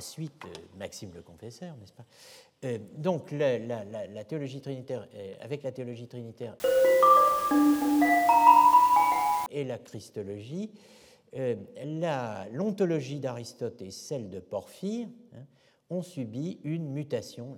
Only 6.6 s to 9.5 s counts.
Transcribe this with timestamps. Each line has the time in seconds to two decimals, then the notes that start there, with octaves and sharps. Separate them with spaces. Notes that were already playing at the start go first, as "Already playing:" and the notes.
6.64 C5
6.85 F#4
7.03 D6
7.17 D5
7.51 D4
7.81 D4
8.02 F5
8.29 A#5
8.47 B5
8.73 B5
8.96 G#5
9.12 F#5